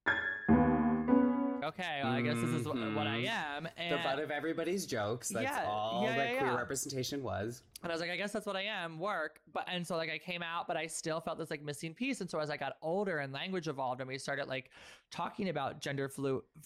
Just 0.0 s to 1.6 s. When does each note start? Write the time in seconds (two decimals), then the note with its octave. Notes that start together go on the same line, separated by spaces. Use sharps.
0.06 G#6 A6
0.49 D#2 B3
1.08 B3 C#4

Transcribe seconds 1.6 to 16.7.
okay, well, I guess this is what, what I am. And, Mm-hmm. the butt of everybody's jokes that's Yeah, all yeah, that yeah, queer representation was and I was like, I guess that's what I am, work. But and so like I came out, but I still felt this like missing piece. And so as I got older and language evolved, and we started like talking about gender flu-